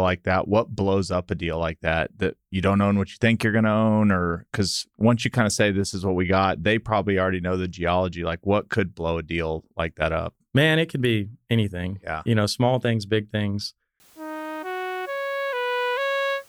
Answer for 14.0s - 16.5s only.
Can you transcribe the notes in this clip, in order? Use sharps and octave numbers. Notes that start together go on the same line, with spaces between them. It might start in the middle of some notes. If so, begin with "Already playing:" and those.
D#4
F#4
C#5
B4
C#5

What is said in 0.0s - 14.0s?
like that, what blows up a deal like that that you don't own what you think you're going to own, or because once you kind of say this is what we got, they probably already know the geology. Like, what could blow a deal like that up? Man, it could be anything. Yeah, you know, small things, big things.